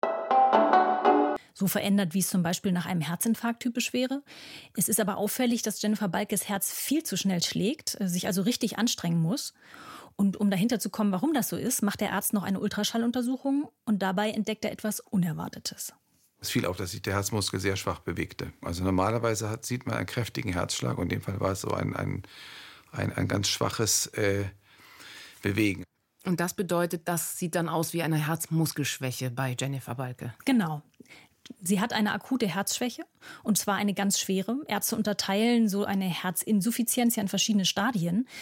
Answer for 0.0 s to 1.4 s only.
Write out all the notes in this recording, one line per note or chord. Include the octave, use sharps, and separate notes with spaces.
E5
C4
A3 D4 E4
F#4
D4 F#4 G#4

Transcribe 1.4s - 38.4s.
so verändert, wie es zum Beispiel nach einem Herzinfarkt typisch wäre. Es ist aber auffällig, dass Jennifer Balkes Herz viel zu schnell schlägt, äh, sich also richtig anstrengen muss. Und um dahinter zu kommen, warum das so ist, macht der Arzt noch eine Ultraschalluntersuchung und dabei entdeckt er etwas Unerwartetes. Es fiel auf, dass sich der Herzmuskel sehr schwach bewegte. Also normalerweise hat, sieht man einen kräftigen Herzschlag und in dem Fall war es so ein, ein, ein, ein ganz schwaches äh, Bewegen. Und das bedeutet, das sieht dann aus wie eine Herzmuskelschwäche bei Jennifer Balke. Genau. Sie hat eine akute Herzschwäche und zwar eine ganz schwere. Ärzte unterteilen so eine Herzinsuffizienz ja in verschiedene Stadien.